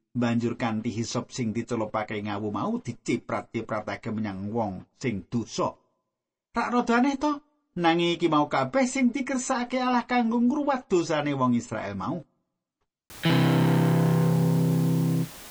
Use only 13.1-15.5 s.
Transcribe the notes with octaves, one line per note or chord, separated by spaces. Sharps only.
C3 E3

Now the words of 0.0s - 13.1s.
banjur kanthi hisop sing dicelupake ngawu mau diciprat-cipratake menyang wong sing dosa. Tak rodane to, nanging iki mau kabeh sing dikersake Allah kanggo ngruwat dosane wong Israel mau.